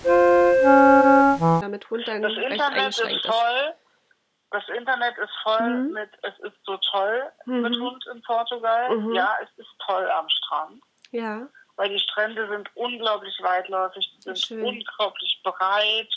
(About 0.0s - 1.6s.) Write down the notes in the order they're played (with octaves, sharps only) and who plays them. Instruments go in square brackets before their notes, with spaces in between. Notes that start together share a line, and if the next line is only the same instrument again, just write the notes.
[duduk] F4 [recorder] C5
[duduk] C#4
C#4
E3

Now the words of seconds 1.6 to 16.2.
damit Hund dann Das recht Internet eingeschränkt ist voll. Das Internet ist voll Mhm. mit, es ist so toll Mhm. mit Hund in Portugal. Mhm. Ja, es ist toll am Strand, Ja, weil die Strände sind unglaublich weitläufig, die sind Schön. unglaublich breit